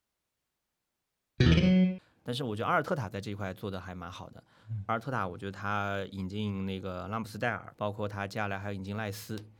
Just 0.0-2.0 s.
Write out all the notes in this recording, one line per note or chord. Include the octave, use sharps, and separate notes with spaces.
B2
E2
D#3
F3
F#3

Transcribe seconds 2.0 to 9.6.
但是我觉得阿尔特塔在这一块做的还蛮好的。阿尔特塔，我觉得他引进那个拉姆斯戴尔，包括他接下来还有引进赖斯。